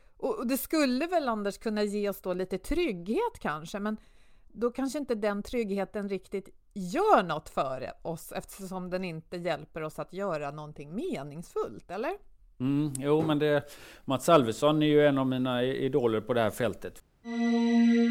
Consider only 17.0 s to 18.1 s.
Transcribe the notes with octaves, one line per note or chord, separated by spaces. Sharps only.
A#3 B6